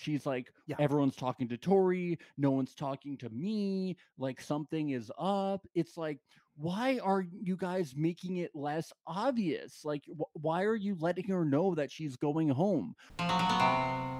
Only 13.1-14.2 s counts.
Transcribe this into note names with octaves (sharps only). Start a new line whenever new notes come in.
F3
F#3
F#3
B3
C3